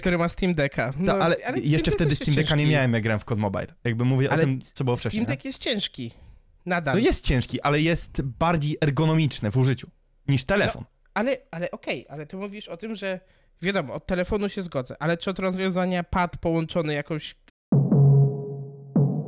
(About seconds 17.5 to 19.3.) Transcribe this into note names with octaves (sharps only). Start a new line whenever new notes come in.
C3
C#3
C#3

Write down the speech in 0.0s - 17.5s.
Który ma Steam Decka. No, Ta, ale, ale jeszcze wtedy Steam Decka nie miałem, jak grałem w Code Mobile. Jakby mówię ale o tym, co było wcześniej. Steam Deck jest ciężki. Nadal. No jest ciężki, ale jest bardziej ergonomiczny w użyciu niż telefon. No, ale, ale okej, okay, ale ty mówisz o tym, że wiadomo, od telefonu się zgodzę, ale czy od rozwiązania pad połączony jakąś